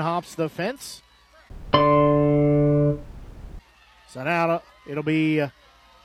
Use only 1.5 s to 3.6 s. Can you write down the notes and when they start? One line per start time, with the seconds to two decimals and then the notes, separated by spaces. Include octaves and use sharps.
1.74 D3 D5 C6